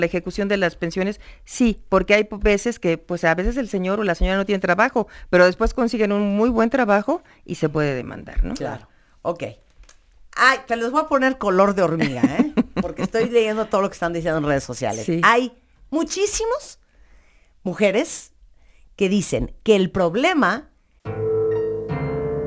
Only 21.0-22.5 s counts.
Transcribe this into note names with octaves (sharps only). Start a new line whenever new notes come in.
G#1 A2
A#5 A#6
E1 C#2 D3 C4 C7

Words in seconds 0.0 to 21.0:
a la ejecución de las pensiones, sí, porque hay veces que pues a veces el señor o la señora no tiene trabajo, pero después consiguen un muy buen trabajo y se puede demandar, ¿no? Claro. Ok. Ay, te les voy a poner color de hormiga, ¿eh? Porque estoy leyendo todo lo que están diciendo en redes sociales. Sí. Hay muchísimos mujeres que dicen que el problema